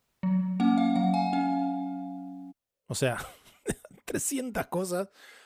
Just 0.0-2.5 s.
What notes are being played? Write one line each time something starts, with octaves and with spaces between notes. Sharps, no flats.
F#3
A#3 C#4 F#5
F5
F#3 F#5
F5 G#5
C#4 F5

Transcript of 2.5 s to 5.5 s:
O sea, 300 cosas